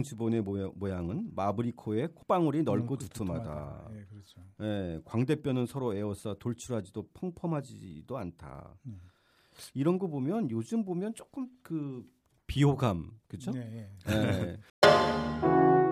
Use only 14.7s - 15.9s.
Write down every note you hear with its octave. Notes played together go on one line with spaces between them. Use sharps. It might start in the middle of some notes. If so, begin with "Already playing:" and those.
G1 D#2 F3 G#3 D5 F6
C#3 E3 E4 F#4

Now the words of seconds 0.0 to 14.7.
주변의 모양, 은 코에 콧방울이 넓고 두툼하다. 예, 그렇죠. 예, 광대뼈는 서로 에워싸 돌출하지도 펑펑하지도 않다. 음. 이런 거 보면 요즘 보면 조금 그 비호감 그죠? 네, 네. 네.